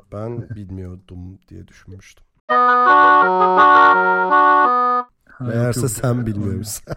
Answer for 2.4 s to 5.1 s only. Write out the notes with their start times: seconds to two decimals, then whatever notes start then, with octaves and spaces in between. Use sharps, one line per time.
2.49 B3 D#5
2.68 B4
2.85 D4 F#4 B4
3.03 B4
3.21 F#3 A#4
3.40 G#4
3.56 D4 F#4 G#4
3.75 A#4
3.93 F#3
4.29 D4 F#4
4.64 B3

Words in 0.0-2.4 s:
Ben bilmiyordum diye düşünmüştüm.